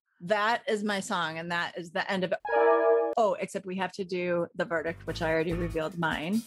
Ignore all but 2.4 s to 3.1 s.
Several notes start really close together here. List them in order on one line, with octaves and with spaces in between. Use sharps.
G#5 A#4 D5 E4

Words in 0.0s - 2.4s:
that is my song and that is the end of it.